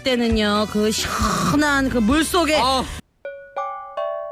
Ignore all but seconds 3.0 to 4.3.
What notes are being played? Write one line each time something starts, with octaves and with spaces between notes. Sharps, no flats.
C#5
C#5 G5 G#5 D6
D5 E5 G5 C#6